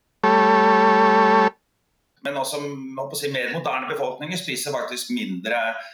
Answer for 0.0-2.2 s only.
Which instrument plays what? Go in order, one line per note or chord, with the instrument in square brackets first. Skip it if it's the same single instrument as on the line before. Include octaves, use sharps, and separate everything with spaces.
[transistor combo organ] G3 A3 A4 C#5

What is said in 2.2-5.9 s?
Men altså, si, mer moderne befolkninger spiser faktisk mindre,